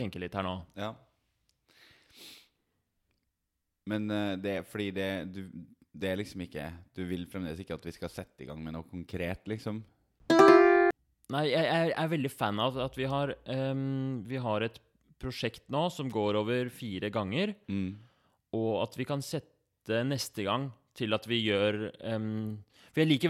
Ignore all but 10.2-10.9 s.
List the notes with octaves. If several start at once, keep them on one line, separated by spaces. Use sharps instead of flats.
E4
G4
F4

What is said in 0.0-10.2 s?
tenke litt her nå. Ja. Men eh, det er fordi det du, Det er liksom ikke Du vil fremdeles ikke at vi skal sette i gang med noe konkret, liksom?